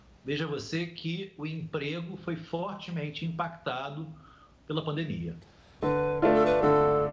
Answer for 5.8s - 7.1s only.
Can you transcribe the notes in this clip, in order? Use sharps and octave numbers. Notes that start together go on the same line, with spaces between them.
D3 B4
A3 D4 F4 B4
A4
B4
D3 A4